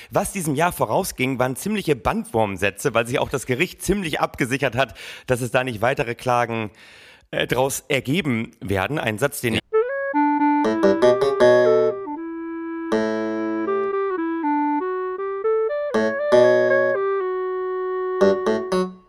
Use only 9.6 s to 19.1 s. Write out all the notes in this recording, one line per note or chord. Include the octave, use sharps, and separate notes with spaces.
A4
B4
C#5
D4
D4
A2 E4
G2
B2 G4
C#3
B2 C#5
A4
G4
D4
E4
A2
G4
G4
F#4
E4
D4
F#4
G4
A4
D5
B4
A2 C#5
D5
B2
C#5
C#5
G4
F#4
G2
A2
F#3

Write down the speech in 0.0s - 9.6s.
Was diesem Jahr vorausging, waren ziemliche Bandwurmsätze, weil sich auch das Gericht ziemlich abgesichert hat, dass es da nicht weitere Klagen äh, daraus ergeben werden. Ein Satz, den ja.